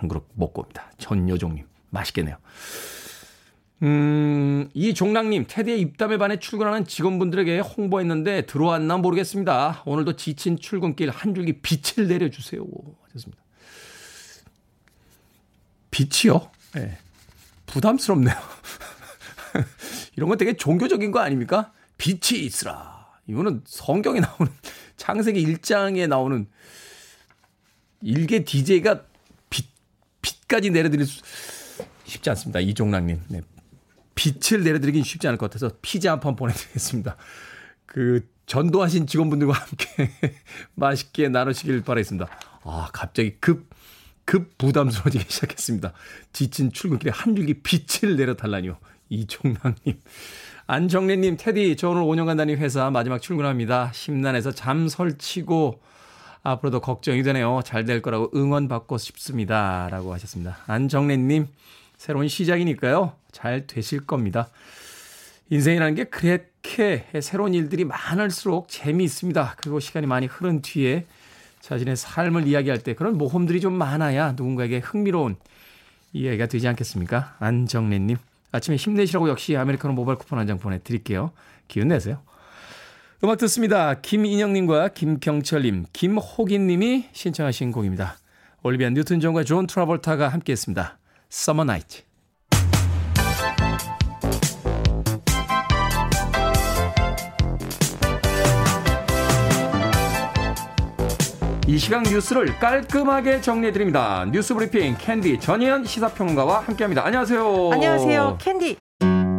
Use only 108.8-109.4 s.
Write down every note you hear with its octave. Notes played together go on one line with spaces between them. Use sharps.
F#2 F#3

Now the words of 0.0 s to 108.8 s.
한 그릇 먹고 옵니다. 전여종님. 맛있겠네요. 음, 이 종랑님, 테디의 입담에 반해 출근하는 직원분들에게 홍보했는데 들어왔나 모르겠습니다. 오늘도 지친 출근길 한 줄기 빛을 내려주세요. 하셨습니다. 빛이요? 예. 네. 부담스럽네요. 이런 건 되게 종교적인 거 아닙니까? 빛이 있으라. 이거는 성경에 나오는, 창세기 1장에 나오는 일개 DJ가 빛, 빛까지 내려드릴 수, 쉽지 않습니다. 이종랑님. 네. 빛을 내려드리긴 쉽지 않을 것 같아서 피자 한판 보내드리겠습니다. 그 전도하신 직원분들과 함께 맛있게 나누시길 바라겠습니다. 아, 갑자기 급, 급 부담스러워지기 시작했습니다. 지친 출근길에 한 줄기 빛을 내려달라니요. 이종랑님. 안정래님, 테디, 저 오늘 5년간 다닌 회사 마지막 출근합니다. 심란해서 잠 설치고 앞으로도 걱정이 되네요. 잘될 거라고 응원받고 싶습니다. 라고 하셨습니다. 안정래님, 새로운 시작이니까요. 잘 되실 겁니다. 인생이라는 게 그렇게 새로운 일들이 많을수록 재미있습니다. 그리고 시간이 많이 흐른 뒤에 자신의 삶을 이야기할 때 그런 모험들이 좀 많아야 누군가에게 흥미로운 이야기가 되지 않겠습니까? 안정래님. 아침에 힘내시라고 역시 아메리카노 모바일 쿠폰 한장 보내드릴게요. 기운 내세요. 음악 듣습니다. 김인영님과 김경철님, 김호긴님이 신청하신 곡입니다. 올리비아 뉴튼 존과 존 트라볼타가 함께했습니다. Summer Night. 이 시각 뉴스를 깔끔하게 정리해드립니다. 뉴스 브리핑 캔디 전희연 시사평론가와 함께합니다. 안녕하세요. 안녕하세요. 캔디